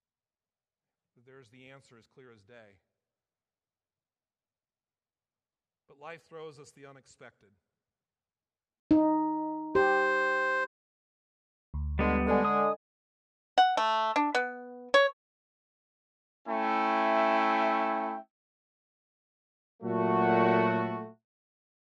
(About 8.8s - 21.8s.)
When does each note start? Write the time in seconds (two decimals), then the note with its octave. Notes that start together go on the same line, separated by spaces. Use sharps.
8.91 D#4
9.75 G4 C5
11.74 D2
11.99 D3 G3 G#3 B3
12.27 D3 G#3 D#5 G#5
12.45 D#6
13.58 F#5
13.77 A3
14.16 D4
14.35 B3
14.94 C#5
16.48 A3 C#4 E4 E5 G5
19.83 A#2 F#3 A3 F#4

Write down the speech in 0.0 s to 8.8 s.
There's the answer as clear as day. But life throws us the unexpected.